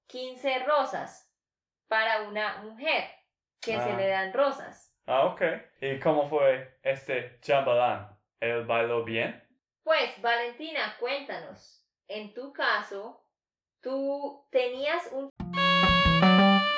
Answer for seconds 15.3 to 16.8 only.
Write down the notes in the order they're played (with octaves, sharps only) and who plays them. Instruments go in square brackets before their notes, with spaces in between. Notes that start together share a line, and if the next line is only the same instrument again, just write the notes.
[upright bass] F3
[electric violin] C#5
[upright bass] F#3
F3
E3
[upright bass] F#3 [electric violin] D5
[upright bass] G3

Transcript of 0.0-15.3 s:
15 rosas para una mujer que se Ah. le dan rosas. Ah, ok. ¿Y cómo fue este chambelán? ¿Él bailó bien? Pues, Valentina, cuéntanos. En tu caso, ¿tú tenías un